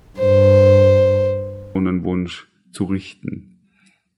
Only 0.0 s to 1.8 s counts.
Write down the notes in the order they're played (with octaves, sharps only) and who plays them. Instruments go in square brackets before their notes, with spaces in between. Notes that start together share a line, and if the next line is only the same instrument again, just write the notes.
[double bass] G2 [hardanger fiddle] C5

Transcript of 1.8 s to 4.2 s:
einen Wunsch zu richten.